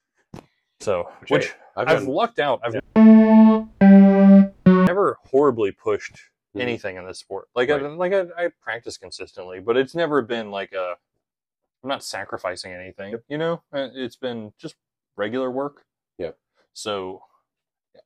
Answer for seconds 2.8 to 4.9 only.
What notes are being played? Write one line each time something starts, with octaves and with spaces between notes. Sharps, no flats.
A3
G3
F#3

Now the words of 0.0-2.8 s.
So, Which, which, I've I've, done- lucked out. I've yeah.